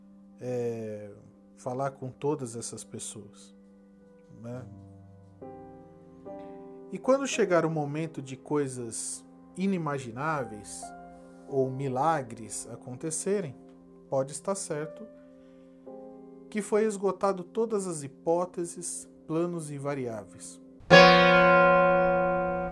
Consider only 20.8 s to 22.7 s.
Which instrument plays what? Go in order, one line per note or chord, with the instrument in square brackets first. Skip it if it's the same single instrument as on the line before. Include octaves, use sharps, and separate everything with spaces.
[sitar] F3 B3 C#5